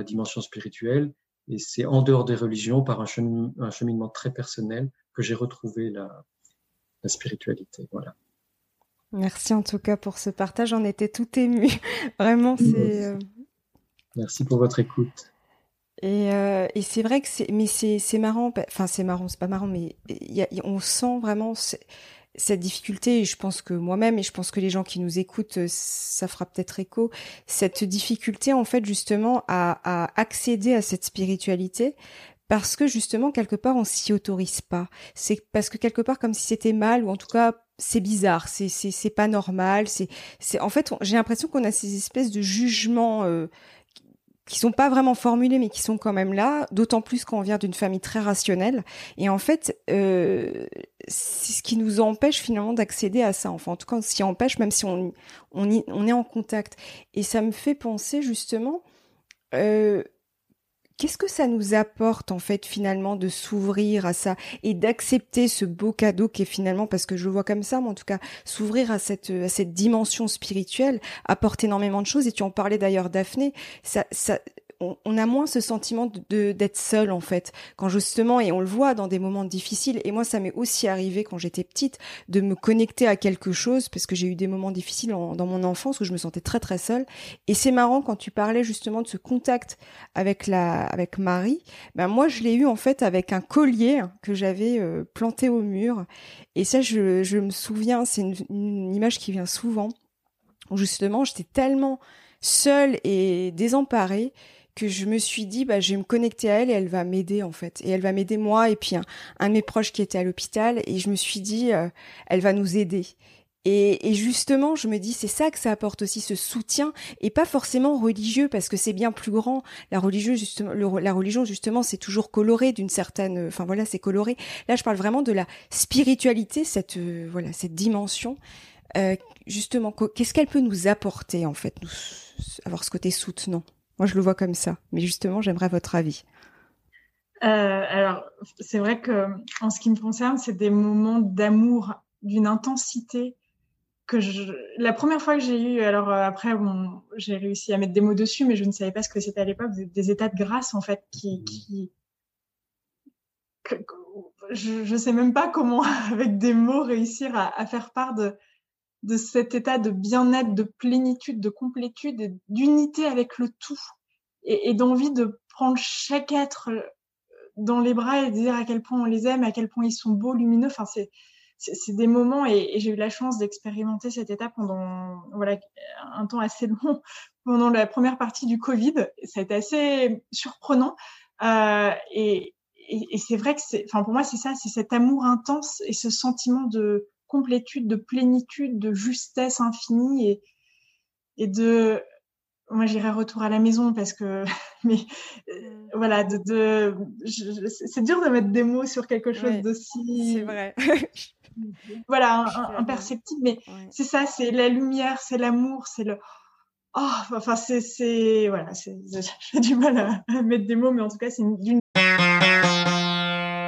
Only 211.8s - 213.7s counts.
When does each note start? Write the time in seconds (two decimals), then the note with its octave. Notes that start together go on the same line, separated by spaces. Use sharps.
211.95 F#3
212.18 F3
212.41 F#3
212.63 F3
212.86 F3